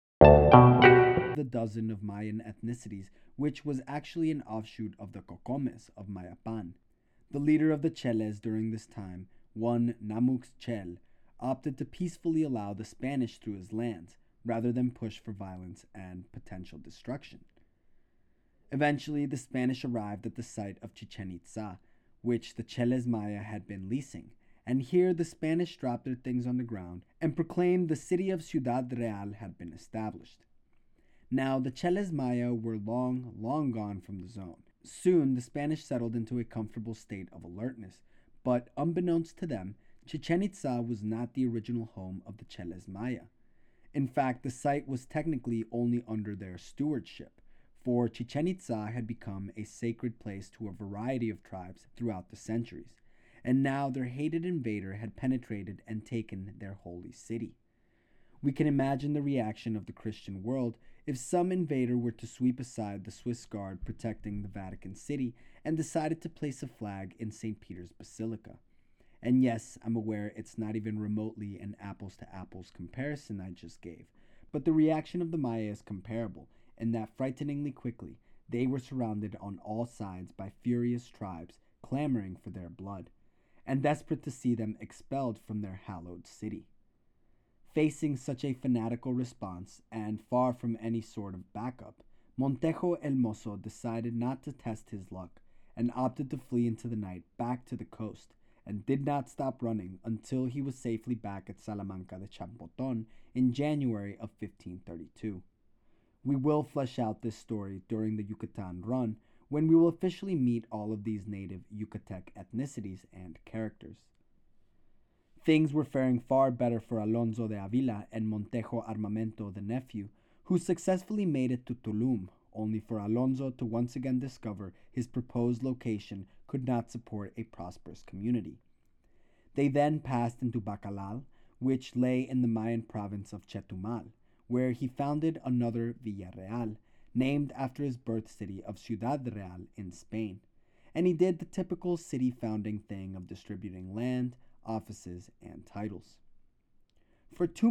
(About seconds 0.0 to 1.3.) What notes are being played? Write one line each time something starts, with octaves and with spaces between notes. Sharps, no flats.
D2 A5
B2 G5
F#4 G4 F#5